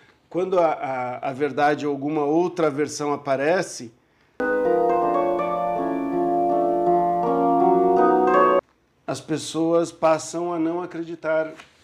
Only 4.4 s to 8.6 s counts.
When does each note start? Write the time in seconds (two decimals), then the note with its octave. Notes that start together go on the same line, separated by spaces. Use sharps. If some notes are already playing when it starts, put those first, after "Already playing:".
Already playing: G#3 C4 D#4 B4
4.65 F3 A#4
4.89 C5
5.02 A3 D4
5.14 C#5
5.38 F3 D5
5.75 A3 C#4 E4
6.12 F3
6.49 A3 D4
6.86 F3
7.23 A#3 C#4
7.60 F#3
7.96 B3 D#4
8.27 C5
8.34 A3 C#5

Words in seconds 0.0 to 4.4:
quando a, a, a verdade ou alguma outra versão aparece,